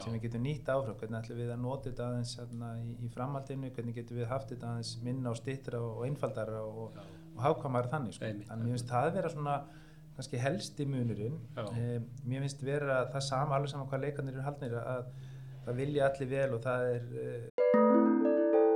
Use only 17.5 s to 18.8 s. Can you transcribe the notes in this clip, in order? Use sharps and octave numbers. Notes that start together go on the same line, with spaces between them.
B4 D5
A3
C4 E4
D4
A4 D5
E4
A4 C5 G5